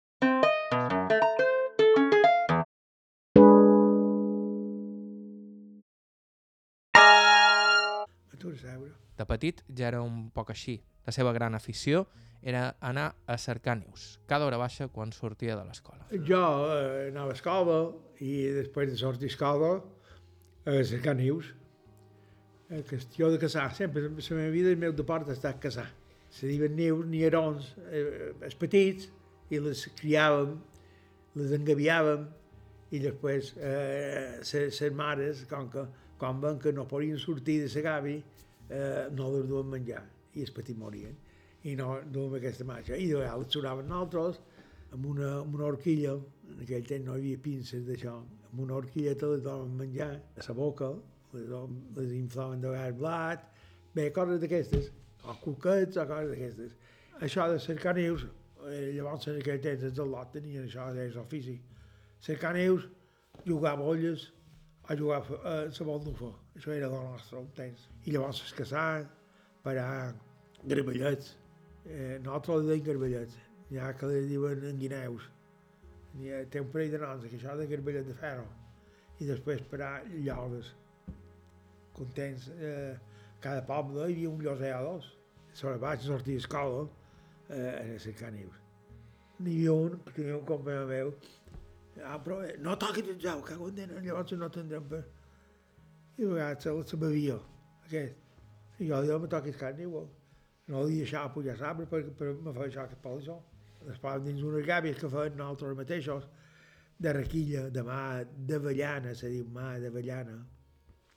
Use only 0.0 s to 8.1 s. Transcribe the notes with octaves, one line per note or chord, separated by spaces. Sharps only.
C4
D#5
B2
F#2
A3
A#5
C5
A4
C#4
G#4
F5
E2
G#3 D4 G#4 B4 C#5
G#3 D5 E5 G#5 A#5 F6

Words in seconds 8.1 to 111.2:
m'aturo a seure. De petit ja era un poc així. La seva gran afició era anar a cercar nius, cada hora baixa quan sortia de l'escola. Jo eh, anava a escola i després de sortir escola a cercar nius. A qüestió de caçar, sempre, la meva vida, el meu deport ha estat caçar. Se diuen nius, nierons, eh, els petits, i les criàvem, les engaviàvem, i després eh, les mares, com que quan ven que no podien sortir de la gavi, eh, no les duen menjar, i els petits morien. I no duem aquesta marxa. I de vegades sonaven nosaltres, amb una, amb una horquilla, en aquell temps no hi havia pinces d'això, amb una horquilleta les donaven menjar a la boca, les, les inflaven de vegades blat, bé, coses d'aquestes, o cuquets o coses d'aquestes. Això de cercar nius, eh, llavors en aquell temps els del lot tenien això d'ofici. Cercar nius, jugar bolles, a jugar a la baldufa. Això era del nostre temps. I llavors es caçaven per a garbellets. Eh, nosaltres li deim garbellets. N'hi ha que li diuen enguineus. N'hi ha, té un parell de noms, que això de garbellet de ferro. I després per a lloses. Contents. Eh, cada poble hi havia un lloser dos. Sobre vaig sortir a escola eh, a cercar nius. N'hi havia un, que tenia un company meu, Ah, però eh, no toquis el jou, cago en dena, llavors no tindrem per... I a vegades se, se bevia, aquest. I jo diu, me toquis carn igual. No li deixava pujar l'arbre perquè per, me feia això que pel això. Després dins unes gàbies que feien nosaltres mateixos, de requilla, de mà d'avellana, se diu mà d'avellana.